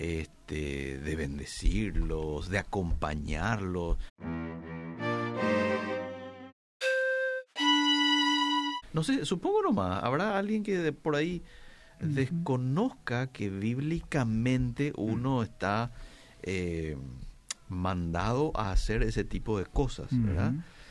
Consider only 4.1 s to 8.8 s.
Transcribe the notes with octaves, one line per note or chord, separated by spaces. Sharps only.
E2
E2
A#2 D4 D5
G2 F#3 A3 D#4 G4 C5
C4
C5
D4 B5